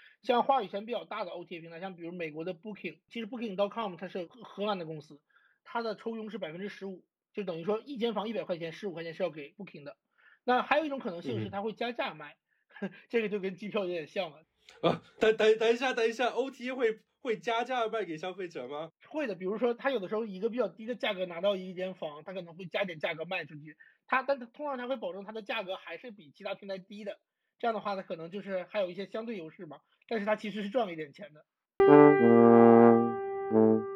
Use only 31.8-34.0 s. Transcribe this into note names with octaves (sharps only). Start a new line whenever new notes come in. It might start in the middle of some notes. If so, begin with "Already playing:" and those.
Already playing: G4
D3
A#2
A2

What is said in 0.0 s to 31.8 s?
像话语权比较大的 OTA 平台，像比如美国的 Booking，其实 Booking.com 它是荷兰的公司，它的抽佣是百分之十五，就等于说一间房一百块钱，十五块钱是要给 Booking 的。那还有一种可能性是它会加价卖，这个就跟机票有点像了。啊，等等等一下，等一下，OTA 会会加价卖给消费者吗？会的，比如说他有的时候一个比较低的价格拿到一间房，他可能会加点价格卖出去，他但他通常他会保证他的价格还是比其他平台低的。这样的话，它可能就是还有一些相对优势嘛，但是它其实是赚了一点钱的。